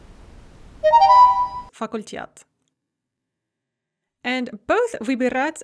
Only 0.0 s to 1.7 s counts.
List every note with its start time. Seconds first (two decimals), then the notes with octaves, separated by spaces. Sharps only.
0.83 D#5
0.92 A#5
1.00 G5
1.08 B5